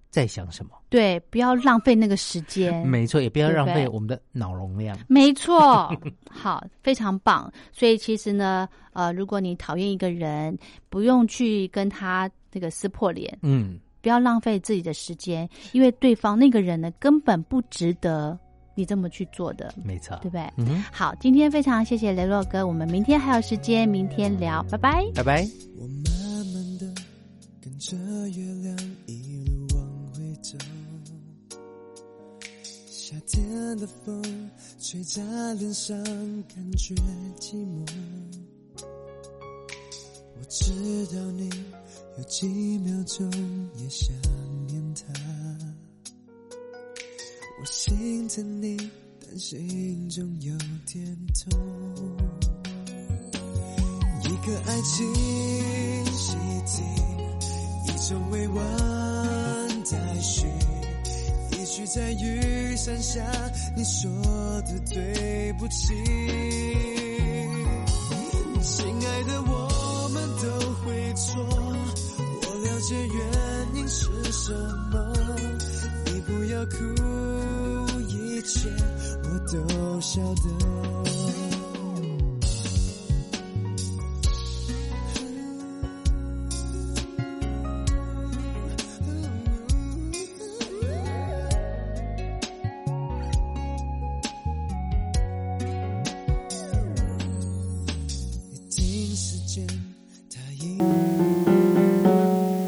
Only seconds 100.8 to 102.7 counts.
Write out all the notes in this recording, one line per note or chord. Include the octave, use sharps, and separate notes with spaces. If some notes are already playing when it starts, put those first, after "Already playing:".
Already playing: E3 F#3
E3
F3
F3 G3
F3 G3
F#3 G#3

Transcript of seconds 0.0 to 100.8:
在想什么？对，不要浪费那个时间。没错，也不要浪费我们的脑容量。没错，好，非常棒。所以其实呢，呃，如果你讨厌一个人，不用去跟他那个撕破脸。嗯，不要浪费自己的时间，因为对方那个人呢，根本不值得你这么去做的。没错，对不对？嗯，好，今天非常谢谢雷洛哥，我们明天还有时间，明天聊，拜拜，拜拜。我慢慢的跟着月亮一路夏天的风吹在脸上，感觉寂寞。我知道你有几秒钟也想念他，我心疼你，但心中有点痛。一个爱情习题，一种未完待续一句在雨伞下你说的对不起，亲爱的，我们都会错，我了解原因是什么，你不要哭，一切我都晓得。